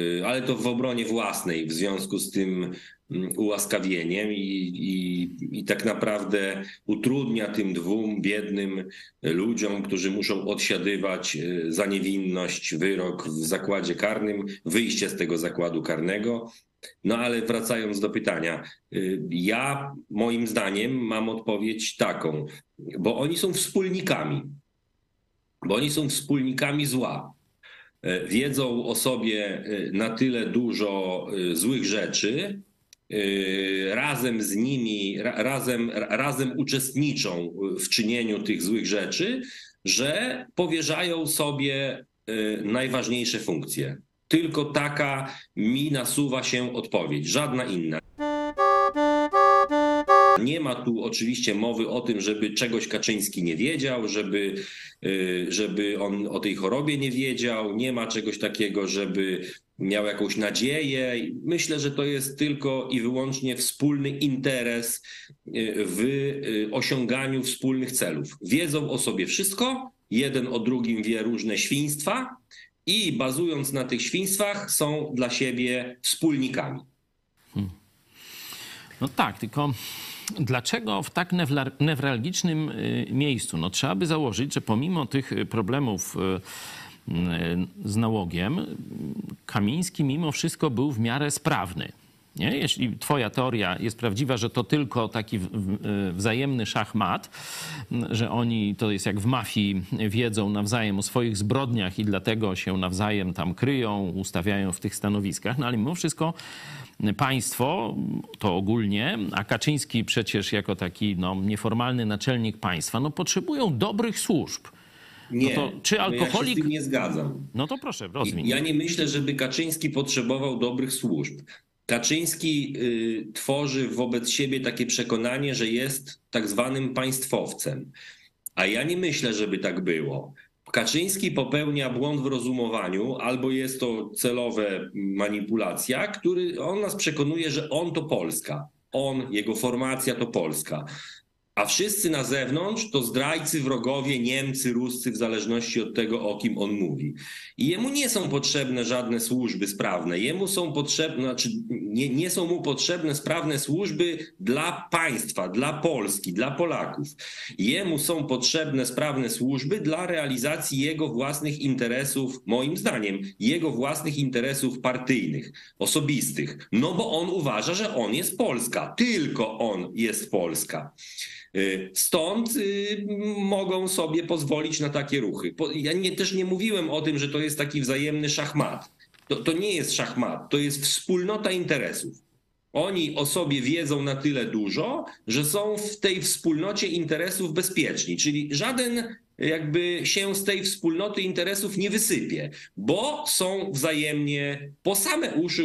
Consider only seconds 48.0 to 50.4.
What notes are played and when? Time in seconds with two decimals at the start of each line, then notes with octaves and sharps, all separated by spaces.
48.19 D4
48.58 G4 C#5
48.95 D4
49.33 G4 C#5
49.70 D4
50.08 G4 C#5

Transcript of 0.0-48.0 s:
ale to w obronie własnej, w związku z tym ułaskawieniem i, i, i tak naprawdę utrudnia tym dwóm biednym ludziom, którzy muszą odsiadywać e, za niewinność wyrok w zakładzie karnym, wyjście z tego zakładu karnego. No ale wracając do pytania, e, ja moim zdaniem mam odpowiedź taką, bo oni są wspólnikami, bo oni są wspólnikami zła. E, wiedzą o sobie na tyle dużo złych rzeczy, Y, razem z nimi, razem, razem uczestniczą w czynieniu tych złych rzeczy, że powierzają sobie y, najważniejsze funkcje. Tylko taka mi nasuwa się odpowiedź, żadna inna.